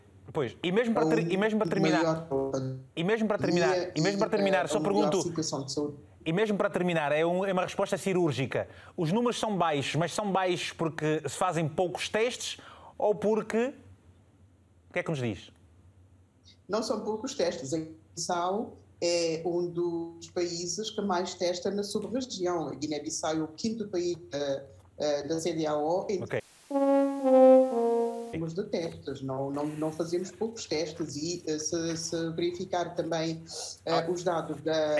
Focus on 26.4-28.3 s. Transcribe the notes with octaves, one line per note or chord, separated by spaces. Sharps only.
C#4
C4
A#3